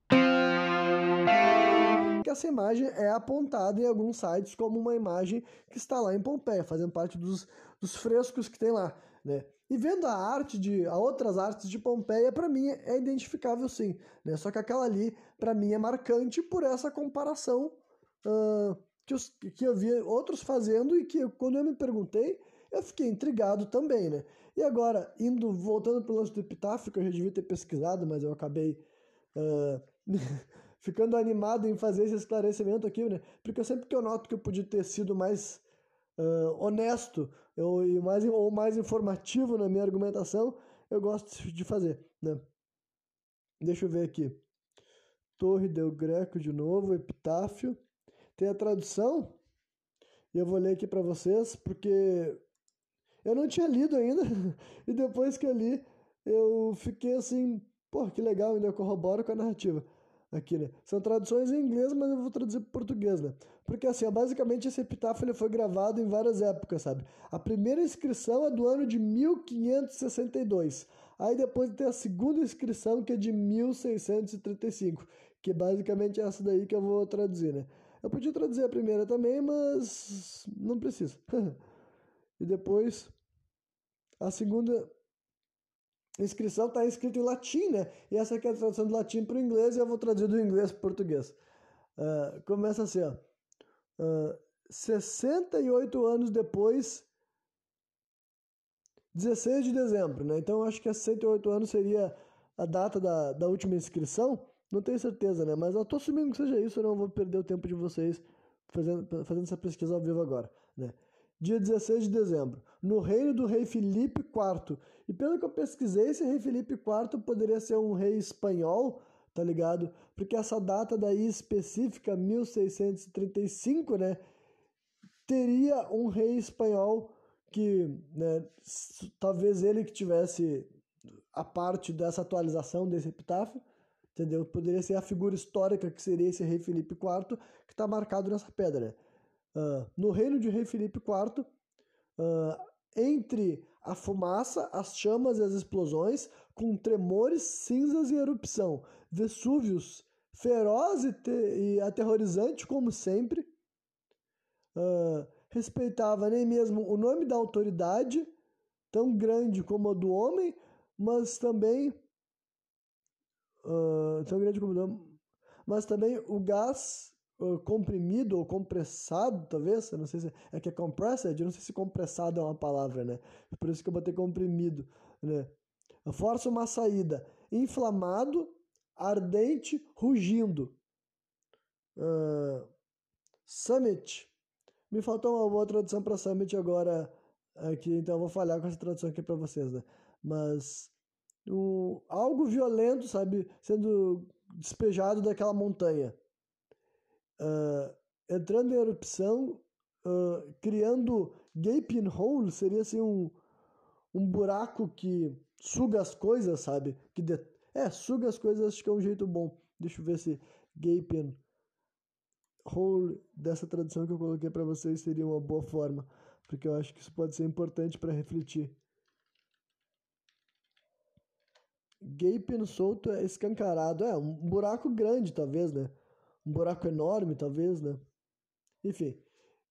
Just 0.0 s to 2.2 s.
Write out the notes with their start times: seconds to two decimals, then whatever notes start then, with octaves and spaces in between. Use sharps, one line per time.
0.12 F3 C4
1.27 G#3 A3 E4 G4 F5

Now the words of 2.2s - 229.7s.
que essa imagem é apontada em alguns sites como uma imagem que está lá em Pompeia, fazendo parte dos, dos frescos que tem lá, né? E vendo a arte de a outras artes de Pompeia, para mim é identificável sim, né? Só que aquela ali para mim é marcante por essa comparação uh, que, os, que eu vi outros fazendo e que quando eu me perguntei eu fiquei intrigado também, né? E agora indo voltando o lance do epitáfio que eu já devia ter pesquisado, mas eu acabei uh, ficando animado em fazer esse esclarecimento aqui, né? Porque sempre que eu noto que eu podia ter sido mais uh, honesto eu, e mais, ou mais informativo na minha argumentação, eu gosto de fazer. Né? Deixa eu ver aqui. Torre del Greco de novo, epitáfio. Tem a tradução, e eu vou ler aqui para vocês, porque eu não tinha lido ainda, e depois que eu li, eu fiquei assim, pô, que legal, ainda corroboro com a narrativa aqui, né? São traduções em inglês, mas eu vou traduzir para português, né? Porque assim, basicamente esse epitáfio foi gravado em várias épocas, sabe? A primeira inscrição é do ano de 1562. Aí depois tem a segunda inscrição que é de 1635, que basicamente é essa daí que eu vou traduzir, né? Eu podia traduzir a primeira também, mas não precisa. e depois a segunda inscrição está escrita em latim, né? E essa aqui é a tradução do latim para o inglês e eu vou traduzir do inglês para o português. Uh, começa assim, ó. Uh, ah, 68 anos depois, 16 de dezembro, né? Então acho que 68 anos seria a data da, da última inscrição. Não tenho certeza, né? Mas eu tô assumindo que seja isso, eu não vou perder o tempo de vocês fazendo, fazendo essa pesquisa ao vivo agora, né? Dia 16 de dezembro, no reino do rei Filipe IV. E pelo que eu pesquisei, esse rei Filipe IV poderia ser um rei espanhol, tá ligado? Porque essa data daí específica, 1635, né? Teria um rei espanhol que, né, talvez ele que tivesse a parte dessa atualização desse epitáfio, entendeu? Poderia ser a figura histórica que seria esse rei Filipe IV, que está marcado nessa pedra, né? Uh, no reino de rei Filipe IV, uh, entre a fumaça, as chamas e as explosões, com tremores, cinzas e erupção, Vesúvios, feroz e, e aterrorizante como sempre, uh, respeitava nem mesmo o nome da autoridade, tão grande como a do homem, mas também tão grande como o do homem, mas também o gás comprimido ou compressado, talvez, eu não sei se é que é compressed, eu não sei se compressado é uma palavra, né? Por isso que eu botei comprimido, né? Força uma saída, inflamado, ardente, rugindo. Uh, summit. Me faltou uma boa tradução para summit agora aqui, então eu vou falhar com essa tradução aqui para vocês, né? Mas o, algo violento, sabe, sendo despejado daquela montanha uh, entrando em erupção, uh, criando gaping hole, seria assim um, um buraco que suga as coisas, sabe? Que de... É, suga as coisas, acho que é um jeito bom. Deixa eu ver se gaping hole dessa tradução que eu coloquei para vocês seria uma boa forma, porque eu acho que isso pode ser importante para refletir. Gaping solto é escancarado, é um buraco grande, talvez, né? Um buraco enorme, talvez, né? Enfim,